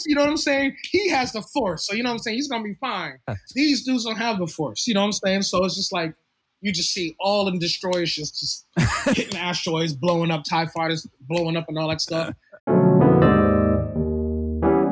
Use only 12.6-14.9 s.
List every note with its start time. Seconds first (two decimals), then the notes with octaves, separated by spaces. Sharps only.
12.67 B2 D3 F3 F#3 A3 C#4
12.99 F2 B2 D3 A#3 B3 E4
13.22 D#2 G#2 C5 D5 D#5 E6
13.95 D#2
14.62 E3 G3 B3 C#4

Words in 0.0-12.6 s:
You know what I'm saying? He has the force, so you know what I'm saying. He's gonna be fine. These dudes don't have the force. You know what I'm saying? So it's just like you just see all them destroyers just, just hitting asteroids, blowing up Tie fighters, blowing up, and all that stuff.